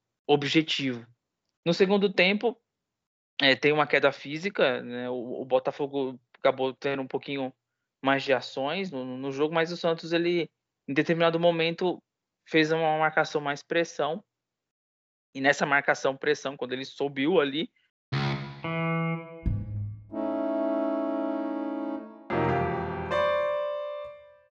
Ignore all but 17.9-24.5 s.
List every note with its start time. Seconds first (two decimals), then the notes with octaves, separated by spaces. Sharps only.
18.13 C#2
18.64 E3
19.46 G#2
20.12 A3 C#4 D#4 E4
22.30 F2 C3 F#3 A#3 D#4
22.48 E1 F2 G4 F5
23.11 C5 D5 B5 C#6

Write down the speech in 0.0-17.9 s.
objetivo. No segundo tempo, é, tem uma queda física, né, o, o, Botafogo acabou tendo um pouquinho mais de ações no, no jogo, mas o Santos ele em determinado momento fez uma marcação mais pressão. E nessa marcação pressão, quando ele subiu ali,